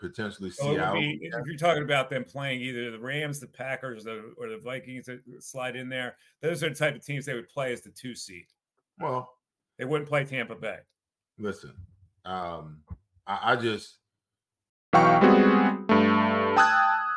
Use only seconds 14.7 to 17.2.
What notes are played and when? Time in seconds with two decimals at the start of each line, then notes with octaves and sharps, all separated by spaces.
14.93 B1 E3 F#3 F5 G5 C#6
15.21 G3 G#3 B3 C4 F#4 G#4
15.89 G2 A3
16.57 G5 A5 D#6 E6 F#6 G#6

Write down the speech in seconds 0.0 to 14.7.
Potentially it Seattle. be, if you're talking about them playing either the Rams, the Packers, the, or the Vikings that slide in there, those are the type of teams they would play as the two seed. Well, they wouldn't play Tampa Bay. listen, um, I, I just